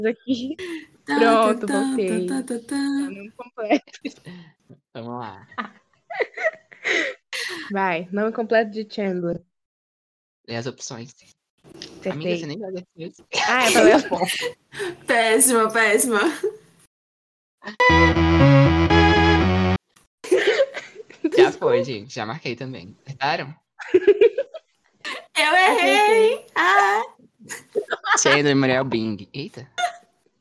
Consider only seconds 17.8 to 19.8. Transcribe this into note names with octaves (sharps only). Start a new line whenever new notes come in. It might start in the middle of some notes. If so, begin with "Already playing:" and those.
Already playing: B4
E2
E2
C#3
E2
E2 G#4
E2
F#2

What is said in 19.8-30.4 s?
Já foi, gente. Já marquei também. Acertaram? Eu errei. Ah, Chandler e Muriel Bing. Eita.